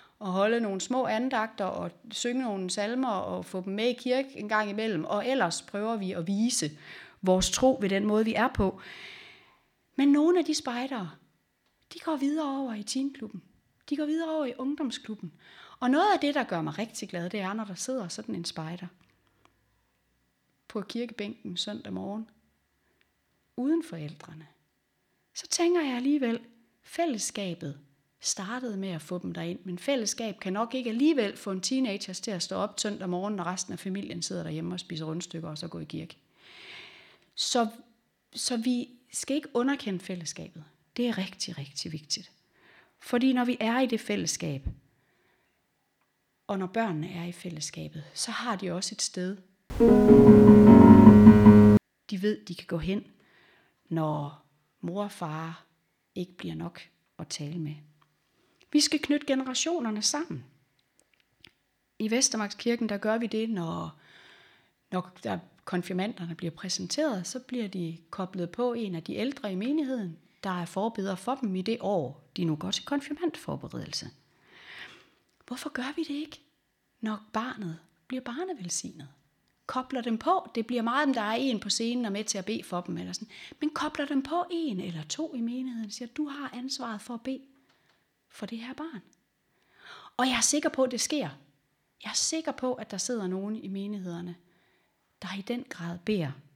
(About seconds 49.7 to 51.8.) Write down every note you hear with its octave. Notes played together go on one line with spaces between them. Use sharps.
A#3
G#3 B3
A#2 C#3
G#2
G#2
F#2 A#2
F#2
G#2
G#2
G#2
G#2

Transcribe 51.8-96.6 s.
de ved, de kan gå hen, når mor og far ikke bliver nok at tale med. Vi skal knytte generationerne sammen. I Vestermarkskirken, der gør vi det, når, når der konfirmanderne bliver præsenteret, så bliver de koblet på en af de ældre i menigheden, der er forbeder for dem i det år, de nu går til konfirmandforberedelse. Hvorfor gør vi det ikke, når barnet bliver barnevelsignet? Kobler dem på. Det bliver meget, om der er en på scenen og med til at bede for dem. Eller sådan. Men kobler dem på en eller to i menigheden og siger, du har ansvaret for at bede for det her barn. Og jeg er sikker på, at det sker. Jeg er sikker på, at der sidder nogen i menighederne, der i den grad beder